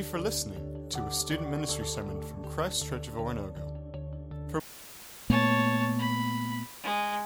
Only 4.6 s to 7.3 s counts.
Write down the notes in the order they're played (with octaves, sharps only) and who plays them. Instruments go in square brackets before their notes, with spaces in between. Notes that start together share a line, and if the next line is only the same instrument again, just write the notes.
[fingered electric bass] A#2 A3 B3 [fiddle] C#5 A5
[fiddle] B5
G#3